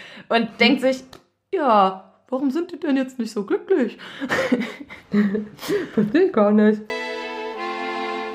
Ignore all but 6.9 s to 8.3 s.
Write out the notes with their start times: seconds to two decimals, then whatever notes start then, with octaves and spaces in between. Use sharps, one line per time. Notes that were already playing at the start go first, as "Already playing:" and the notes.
Already playing: B3 E4 A4 E5
7.55 A3 C4 F4